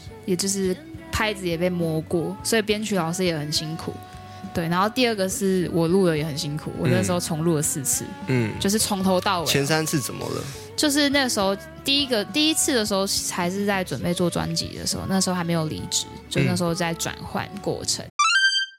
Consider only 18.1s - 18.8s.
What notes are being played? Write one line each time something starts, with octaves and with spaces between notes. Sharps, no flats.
D6
E6
F6
G6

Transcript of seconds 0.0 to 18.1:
也就是拍子也被摸过，所以编曲老师也很辛苦。对，然后第二个是我录的也很辛苦，我那时候重录了四次，嗯，就是从头到尾。前三次怎么了？就是那时候第一个第一次的时候，还是在准备做专辑的时候，那时候还没有离职，就那时候在转换过程。